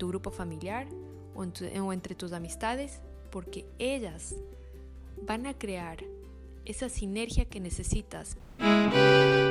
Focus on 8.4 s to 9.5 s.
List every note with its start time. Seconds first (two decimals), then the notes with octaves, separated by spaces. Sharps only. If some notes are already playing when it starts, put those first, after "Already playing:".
8.60 G#3 E4
8.92 C#3 G4 B4